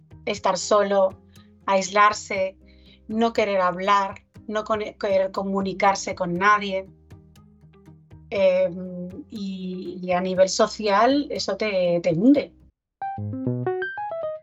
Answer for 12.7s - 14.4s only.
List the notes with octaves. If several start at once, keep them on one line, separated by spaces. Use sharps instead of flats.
G5
G#2
C4
B2
F#4
G6
G#5
E5
D#5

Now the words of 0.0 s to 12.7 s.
estar solo, aislarse, no querer hablar, no querer comunicarse con nadie. Em, y, a nivel social eso te, te hunde